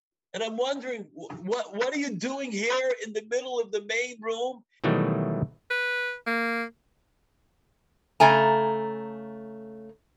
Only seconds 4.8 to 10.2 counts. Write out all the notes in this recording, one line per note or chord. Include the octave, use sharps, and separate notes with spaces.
B2 D#3 E3 F#3 G3 A3
B4
A#3
C#3 A3 G#5 A#5